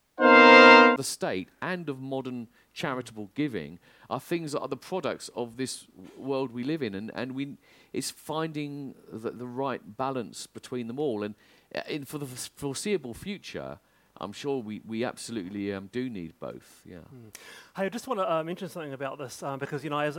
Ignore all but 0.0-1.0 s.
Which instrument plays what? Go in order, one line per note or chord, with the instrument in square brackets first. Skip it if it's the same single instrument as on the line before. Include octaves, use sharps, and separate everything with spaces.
[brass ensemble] B3 C4 D#4 A#4 C5 F5